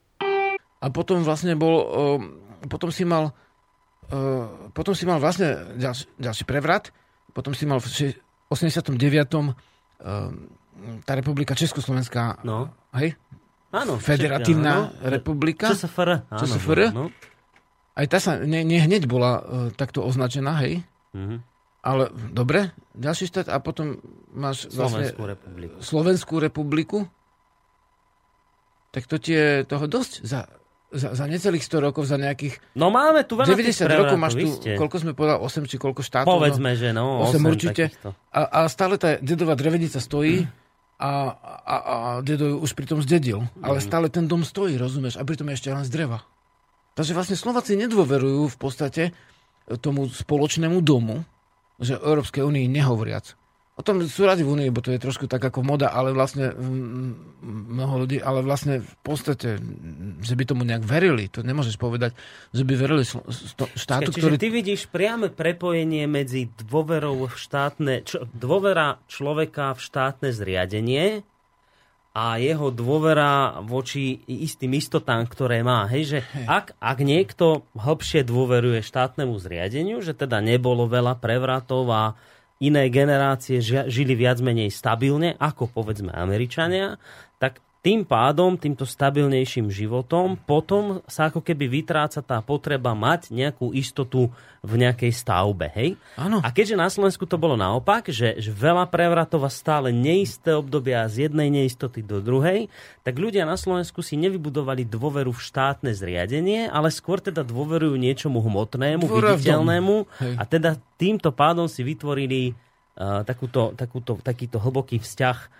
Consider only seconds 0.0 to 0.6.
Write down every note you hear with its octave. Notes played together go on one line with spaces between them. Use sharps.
G4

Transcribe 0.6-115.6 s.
a potom vlastne bol, potom si mal potom si mal vlastne ďalší, ďalší prevrat, potom si mal v 89. tá republika Československá, no. hej? Áno, Federatívna áno. republika. ČSFR. ČSFR. No. Aj tá sa ne, ne hneď bola uh, takto označená, hej? Mm-hmm. Ale dobre, ďalší štát a potom máš vlastne Slovenskú republiku. Slovenskú republiku. Tak to ti je toho dosť za, za, za necelých 100 rokov, za nejakých... No máme tu veľa 90 rokov máš tu, koľko sme povedali, 8 či koľko štátov? Povedzme, no, že no, 8, 8 určite. A, a stále tá dedová drevenica stojí a, a, a dedo ju už pritom zdedil. Mm. Ale stále ten dom stojí, rozumieš? A pritom je ešte len z dreva. Takže vlastne Slováci nedôverujú v podstate tomu spoločnému domu, že Európskej únii nehovoriac. O tom sú radi v Unii, bo to je trošku tak ako moda, ale vlastne mnoho ľudí, ale vlastne v podstate, že by tomu nejak verili, to nemôžeš povedať, že by verili štátu, Čiže ktorý... ty vidíš priame prepojenie medzi dôverou v štátne, čo, dôvera človeka v štátne zriadenie a jeho dôvera voči istým istotám, ktoré má. Hej, že ak, ak niekto hlbšie dôveruje štátnemu zriadeniu, že teda nebolo veľa prevratov a iné generácie žili viac menej stabilne, ako povedzme Američania, tak tým pádom, týmto stabilnejším životom, potom sa ako keby vytráca tá potreba mať nejakú istotu v nejakej stavbe. Hej? Áno. A keďže na Slovensku to bolo naopak, že, že veľa prevratov a stále neisté obdobia z jednej neistoty do druhej, tak ľudia na Slovensku si nevybudovali dôveru v štátne zriadenie, ale skôr teda dôverujú niečomu hmotnému, Dvora viditeľnému a teda týmto pádom si vytvorili uh, takúto, takúto, takýto hlboký vzťah